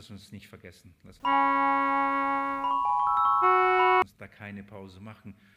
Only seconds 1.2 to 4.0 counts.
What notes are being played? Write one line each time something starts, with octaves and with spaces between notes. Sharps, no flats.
C#4 B5
G#5
B5
B5
C#6
G#5
B5
C#6
E6
E6
C#6
F#4 E6
B5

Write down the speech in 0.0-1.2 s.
es uns nicht vergessen. Lass